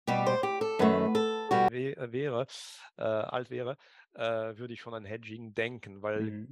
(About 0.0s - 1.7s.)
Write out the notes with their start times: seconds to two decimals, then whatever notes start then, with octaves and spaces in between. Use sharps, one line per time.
0.07 B2 G3 G4
0.26 C5
0.43 G4
0.61 A4
0.79 F#2 D#3 A3 B4
1.15 A4
1.51 B2 G3 F#4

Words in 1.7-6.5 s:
wäre, äh, alt wäre, äh, würde ich schon an Hedging denken, weil mhm.